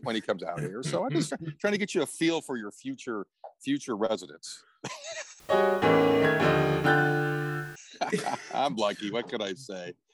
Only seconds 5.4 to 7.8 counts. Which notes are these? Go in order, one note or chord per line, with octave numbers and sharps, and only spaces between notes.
G3 F#4 G#4 C#5 D#5
E2 A2 E3 A#3 C#4 D#4
D#3 A3 G#6
D#2 D3 F3 D#5
D3 F4 G5 F#6 G6 A6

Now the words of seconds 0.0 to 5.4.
When he comes out here. So I'm just trying to get you a feel for your future future residents.